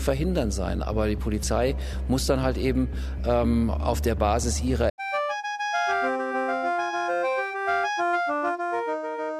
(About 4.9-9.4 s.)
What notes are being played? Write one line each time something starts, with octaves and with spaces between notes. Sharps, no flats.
G5
D5
G#5
G#5
G#5
F5
G4
C4
G4
C4
F5
F4
G#5
F4
C5
G5
G4
G4
F5
G#5
F4
F5
D4
F4
F4
A#4
D#4
A#4
D#4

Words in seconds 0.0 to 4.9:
verhindern sein. Aber die Polizei muss dann halt eben ähm, auf der Basis ihrer